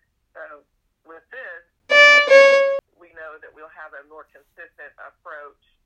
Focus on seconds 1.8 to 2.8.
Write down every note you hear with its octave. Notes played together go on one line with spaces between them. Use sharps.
D5
C#5